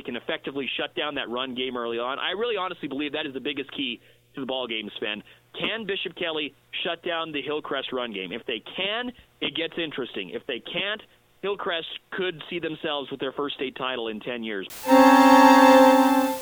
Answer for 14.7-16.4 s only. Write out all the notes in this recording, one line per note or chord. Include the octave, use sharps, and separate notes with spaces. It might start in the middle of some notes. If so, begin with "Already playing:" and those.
C4 C#4 C5 A5 A#5